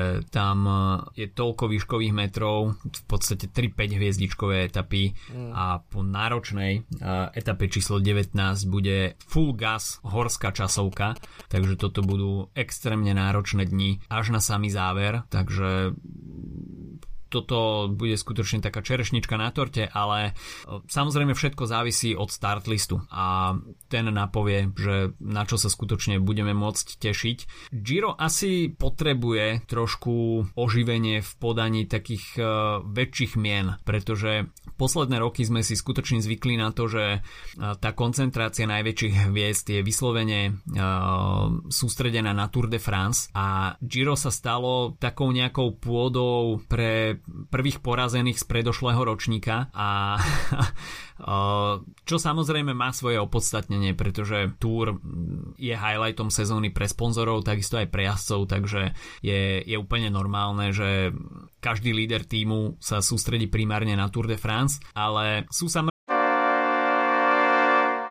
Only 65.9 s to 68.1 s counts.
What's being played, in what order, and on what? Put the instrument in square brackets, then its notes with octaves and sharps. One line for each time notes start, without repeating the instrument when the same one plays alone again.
[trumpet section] A#3 D4 F#4 C5 D5 F5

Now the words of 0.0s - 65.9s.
tam je toľko výškových metrov, v podstate 3-5 hviezdičkové etapy mm. a po náročnej etape číslo 19 bude full gas horská časovka, takže toto budú extrémne náročné dni až na samý záver, takže toto bude skutočne taká čerešnička na torte, ale e, samozrejme všetko závisí od start listu a ten napovie, že na čo sa skutočne budeme môcť tešiť. Giro asi potrebuje trošku oživenie v podaní takých uh, väčších mien, pretože posledné roky sme si skutočne zvykli na to, že uh, tá koncentrácia najväčších hviezd je vyslovene sústredená na Tour de France a Giro sa stalo takou nejakou pôdou pre prvých porazených z predošlého ročníka a čo samozrejme má svoje opodstatnenie, pretože Tour je highlightom sezóny pre sponzorov, takisto aj pre jazdcov, takže je, je úplne normálne, že každý líder týmu sa sústredí primárne na Tour de France, ale sú